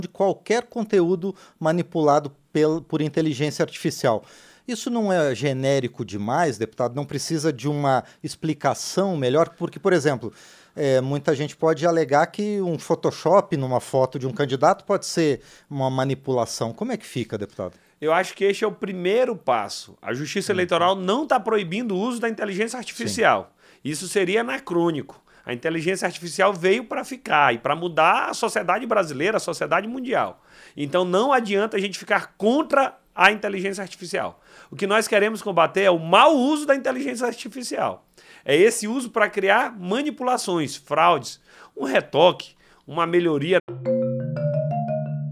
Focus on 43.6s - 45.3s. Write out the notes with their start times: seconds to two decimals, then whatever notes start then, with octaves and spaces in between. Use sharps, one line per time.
43.68 C3 F4
43.85 A#3 C5
44.02 C3
44.20 D#3
44.36 D3 D5
44.53 D3 D#5
44.71 A3 F5
44.88 D3 D#5
45.06 D3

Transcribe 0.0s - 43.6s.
de qualquer conteúdo manipulado pel, por inteligência artificial. Isso não é genérico demais, deputado? Não precisa de uma explicação melhor? Porque, por exemplo, é, muita gente pode alegar que um Photoshop numa foto de um candidato pode ser uma manipulação. Como é que fica, deputado? Eu acho que este é o primeiro passo. A Justiça uhum. Eleitoral não está proibindo o uso da inteligência artificial. Sim. Isso seria anacrônico. A inteligência artificial veio para ficar e para mudar a sociedade brasileira, a sociedade mundial. Então não adianta a gente ficar contra a inteligência artificial. O que nós queremos combater é o mau uso da inteligência artificial. É esse uso para criar manipulações, fraudes, um retoque, uma melhoria